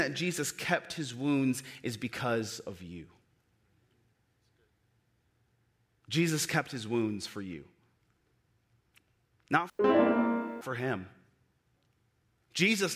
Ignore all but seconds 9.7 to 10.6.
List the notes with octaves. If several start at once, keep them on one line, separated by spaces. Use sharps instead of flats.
G#3
C4
E4
D4
A#3